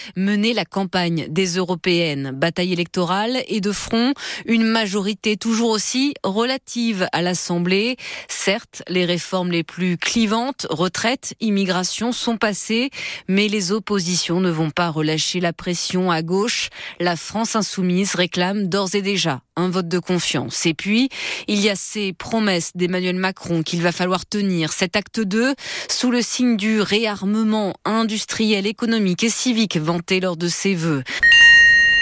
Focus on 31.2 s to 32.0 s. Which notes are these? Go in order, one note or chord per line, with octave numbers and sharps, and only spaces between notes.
A#6
F7
A#6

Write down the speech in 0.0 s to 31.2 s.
mener la campagne des européennes. Bataille électorale et de front, une majorité toujours aussi relative à l'Assemblée. Certes, les réformes les plus clivantes, retraite, immigration, sont passées, mais les oppositions ne vont pas relâcher la pression à gauche. La France insoumise réclame d'ores et déjà un vote de confiance. Et puis, il y a ces promesses d'Emmanuel Macron qu'il va falloir tenir Cet acte 2, sous le signe du réarmement industriel, économique et civique vanté lors de ses vœux.